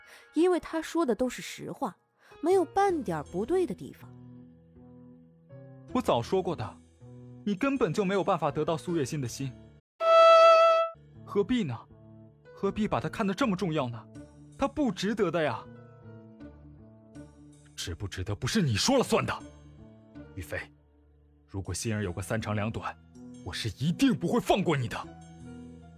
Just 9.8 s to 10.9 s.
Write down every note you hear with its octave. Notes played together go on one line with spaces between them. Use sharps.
E5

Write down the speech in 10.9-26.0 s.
何必呢？何必把她看得这么重要呢？她不值得的呀！值不值得不是你说了算的，于飞。如果心儿有个三长两短，我是一定不会放过你的。